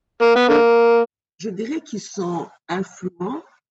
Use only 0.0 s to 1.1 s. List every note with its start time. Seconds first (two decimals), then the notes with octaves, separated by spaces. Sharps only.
0.22 A#3
0.35 B3
0.49 D3 A#3